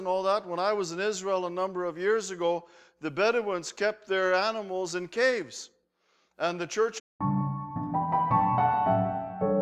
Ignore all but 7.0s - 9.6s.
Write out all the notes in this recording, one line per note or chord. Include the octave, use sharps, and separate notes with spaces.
C#3 G3 D4 A5 C#6
E3 B3 D4
G5 B5
G5 B5
B2 F#3 A3 D4 A5 C#6
F#5 A5
A2 F#3 C#4 E5 G5
E3 G3 D4 A4 C#5